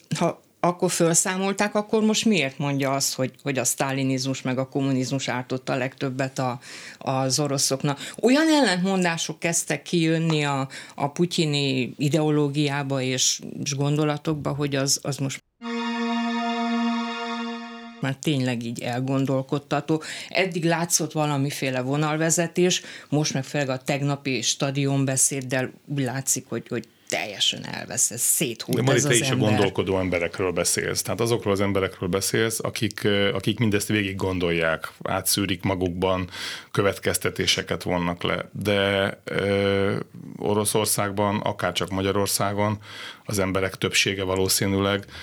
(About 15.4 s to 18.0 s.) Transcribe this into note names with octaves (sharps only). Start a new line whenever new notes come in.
A#3 F5 A#5 C#6 D#6 A6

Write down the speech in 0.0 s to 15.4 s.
ha akkor felszámolták, akkor most miért mondja azt, hogy, hogy a sztálinizmus meg a kommunizmus ártotta a legtöbbet a, az oroszoknak? Olyan ellentmondások kezdtek kijönni a, a putyini ideológiába és, és gondolatokba, hogy az, az most